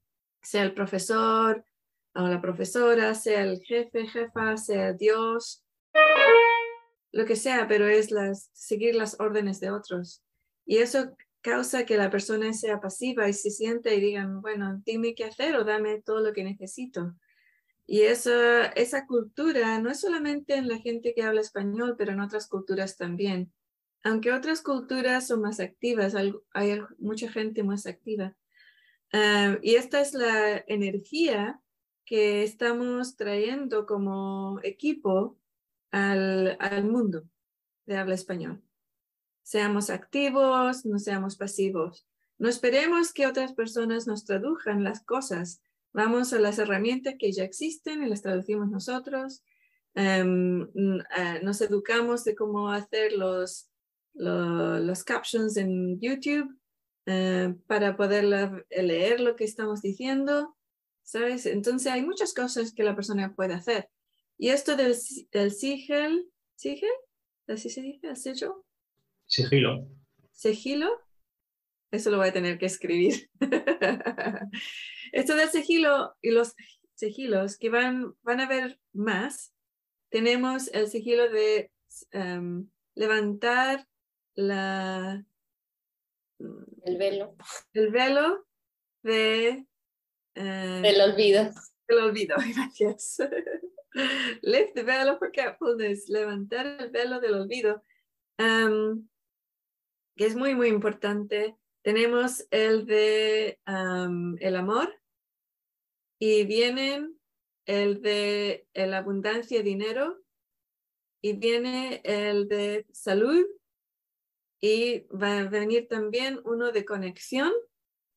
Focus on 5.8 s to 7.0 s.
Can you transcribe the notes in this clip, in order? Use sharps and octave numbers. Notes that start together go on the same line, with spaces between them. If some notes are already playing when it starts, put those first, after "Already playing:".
D#5
D#5
C#5
A#4